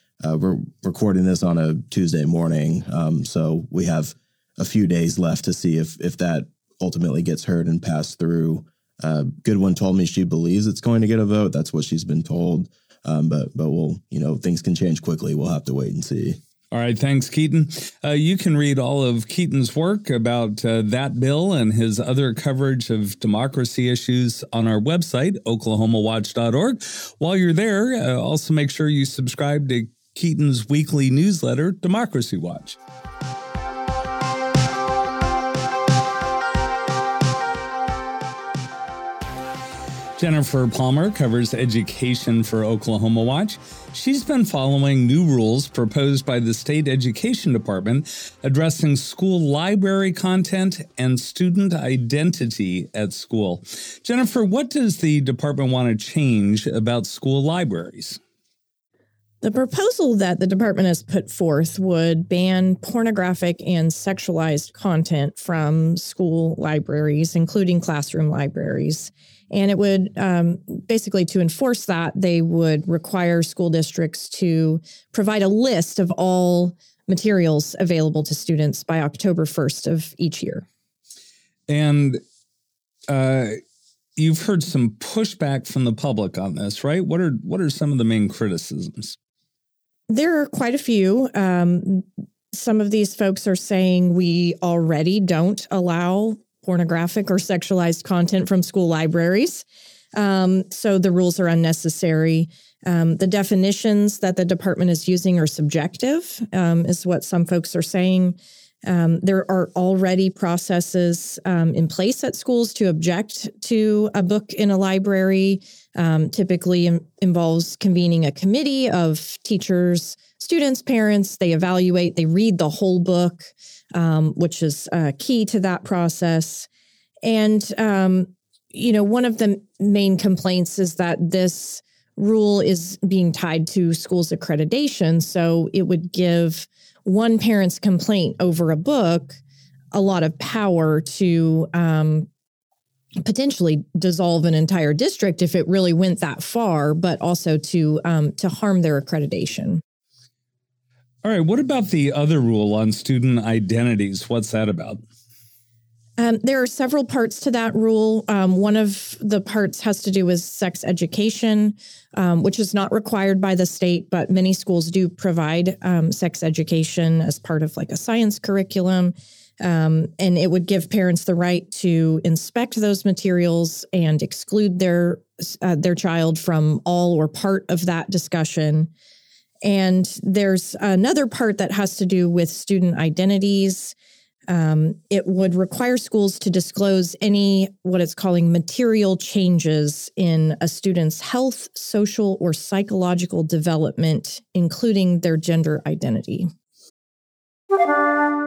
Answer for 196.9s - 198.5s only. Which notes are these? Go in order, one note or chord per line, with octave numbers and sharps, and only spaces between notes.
G4
F5
D4